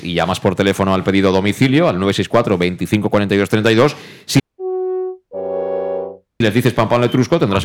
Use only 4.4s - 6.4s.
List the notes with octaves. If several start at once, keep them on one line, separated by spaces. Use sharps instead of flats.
F#4
F#2 G4 A#4 B4 C#5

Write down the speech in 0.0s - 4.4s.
y llamas por teléfono al pedido domicilio al 964 25 42 32. Si